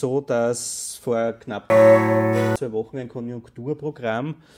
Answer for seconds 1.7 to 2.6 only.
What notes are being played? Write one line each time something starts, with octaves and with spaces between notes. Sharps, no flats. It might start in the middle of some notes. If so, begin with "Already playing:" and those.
Already playing: A2 F#3 A3 C#5
B4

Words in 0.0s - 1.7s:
so, dass vor knapp